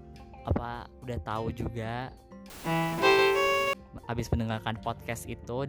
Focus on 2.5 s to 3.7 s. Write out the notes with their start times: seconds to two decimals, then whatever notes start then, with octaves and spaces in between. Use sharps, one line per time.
2.65 E3
3.01 G4 A4 C5
3.35 C#5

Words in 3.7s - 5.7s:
habis mendengarkan podcast itu